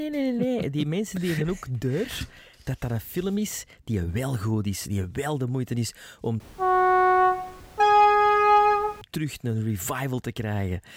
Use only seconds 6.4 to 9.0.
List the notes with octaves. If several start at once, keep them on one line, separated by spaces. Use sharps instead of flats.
F#4
G#4 G#5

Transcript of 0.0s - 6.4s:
Nee, nee, nee, nee. Die mensen die ook deur dat dat een film is die wel goed is, die wel de moeite is om